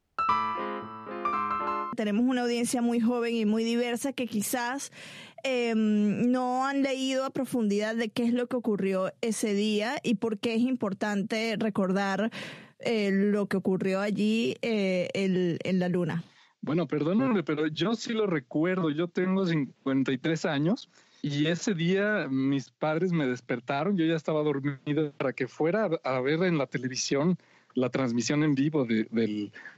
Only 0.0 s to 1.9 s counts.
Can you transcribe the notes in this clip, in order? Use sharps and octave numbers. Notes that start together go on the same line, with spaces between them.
E6
A2 B5 D6
G#3 C4 F4
A2
G#3 C4 F4
D6
G#2 C6 E6
C6 E6
G#3 D4 F4
C6 E6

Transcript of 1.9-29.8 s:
Tenemos una audiencia muy joven y muy diversa que quizás eh, no han leído a profundidad de qué es lo que ocurrió ese día y por qué es importante recordar eh, lo que ocurrió allí eh, en la luna. Bueno, perdóname, pero yo sí lo recuerdo. Yo tengo 53 años y ese día mis padres me despertaron. Yo ya estaba dormido para que fuera a ver en la televisión la transmisión en vivo de, del